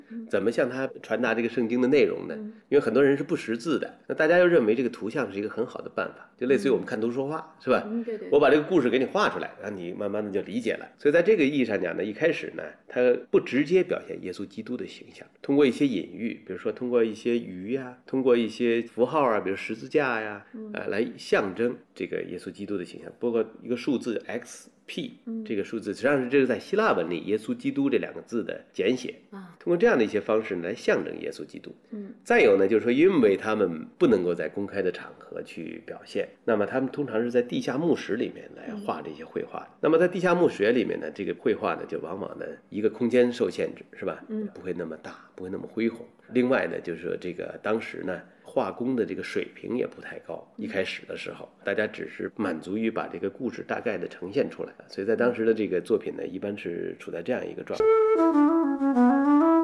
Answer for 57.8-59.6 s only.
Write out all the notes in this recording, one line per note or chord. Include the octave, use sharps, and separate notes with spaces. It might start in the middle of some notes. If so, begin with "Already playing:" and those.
Already playing: A4
E4
D4
E4
C#4
C#4
B3
C#4
D4
E4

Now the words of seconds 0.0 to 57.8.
怎么向他传达这个圣经的内容呢？因为很多人是不识字的，那大家又认为这个图像是一个很好的办法，就类似于我们看图说话，是吧？嗯，对对。我把这个故事给你画出来，然后你慢慢的就理解了。所以在这个意义上讲呢，一开始呢，他不直接表现耶稣基督的形象，通过一些隐喻，比如说通过一些鱼呀，通过一些符号啊，比如十字架呀，呃，来象征这个耶稣基督的形象，包括一个数字 X。P 这个数字实际上是这个在希腊文里“耶稣基督”这两个字的简写啊，通过这样的一些方式来象征耶稣基督。嗯，再有呢，就是说，因为他们不能够在公开的场合去表现，那么他们通常是在地下墓室里面来画这些绘画。那么在地下墓穴里面呢，这个绘画呢，就往往呢一个空间受限制，是吧？嗯，不会那么大，不会那么恢宏。另外呢，就是说这个当时呢。画工的这个水平也不太高，一开始的时候，大家只是满足于把这个故事大概的呈现出来，所以在当时的这个作品呢，一般是处在这样一个状态。